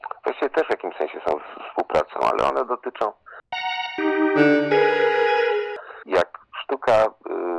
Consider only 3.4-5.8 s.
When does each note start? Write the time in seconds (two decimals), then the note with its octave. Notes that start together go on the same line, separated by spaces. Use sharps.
3.52 F#5 A#5
3.98 D#4 G4
4.36 D3
4.71 G#4 A#4 B4